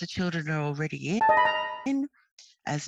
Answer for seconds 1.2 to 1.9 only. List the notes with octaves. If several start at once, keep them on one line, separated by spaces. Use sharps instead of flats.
A5
D#5
B5
A#5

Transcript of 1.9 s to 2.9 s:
in, as